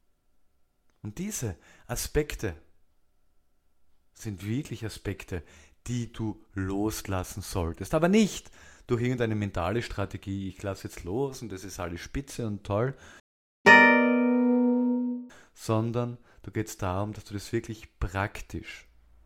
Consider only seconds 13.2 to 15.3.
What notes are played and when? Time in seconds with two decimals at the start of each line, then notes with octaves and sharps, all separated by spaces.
13.66 B3 A#4 D5 D#5